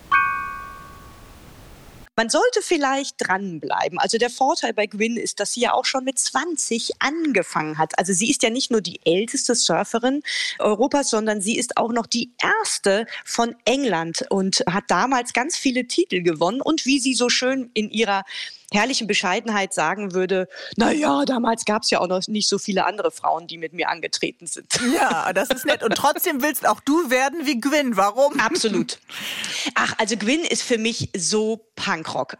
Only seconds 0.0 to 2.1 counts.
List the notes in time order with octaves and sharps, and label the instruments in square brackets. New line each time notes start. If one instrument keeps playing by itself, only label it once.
[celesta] C#6 D6 F#6 G6 C#7 D#7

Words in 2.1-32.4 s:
Man sollte vielleicht dranbleiben. Also der Vorteil bei Gwyn ist, dass sie ja auch schon mit 20 angefangen hat. Also sie ist ja nicht nur die älteste Surferin Europas, sondern sie ist auch noch die erste von England und hat damals ganz viele Titel gewonnen. Und wie sie so schön in ihrer herrlichen Bescheidenheit sagen würde, na ja, damals gab es ja auch noch nicht so viele andere Frauen, die mit mir angetreten sind. Ja, das ist nett. Und trotzdem willst auch du werden wie Gwyn. Warum? Absolut. Ach, also Gwyn ist für mich so Punkrock.